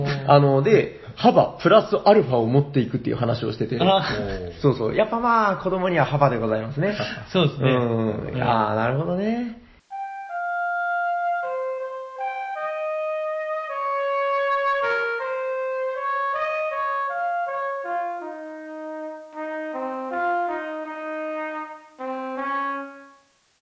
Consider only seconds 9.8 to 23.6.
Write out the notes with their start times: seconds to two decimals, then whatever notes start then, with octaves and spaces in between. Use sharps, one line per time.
9.92 G5
10.29 F5
11.43 C5
11.80 C5
12.19 G5
12.56 D#5
13.70 C#5
14.82 A#4
15.20 C5
15.96 C#5
16.34 D#5
16.71 C#5
17.09 F5
17.47 C#5
17.84 F4
18.22 D#4
19.35 D#4
19.74 C4
20.11 F4
20.49 D#4
20.86 D#4
21.99 C4
22.37 C#4